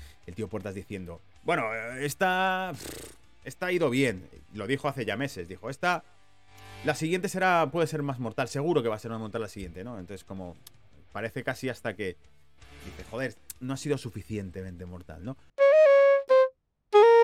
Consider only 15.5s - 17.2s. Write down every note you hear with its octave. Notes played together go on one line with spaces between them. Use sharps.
C#5
D#5
C#5
C5
G#4
A#4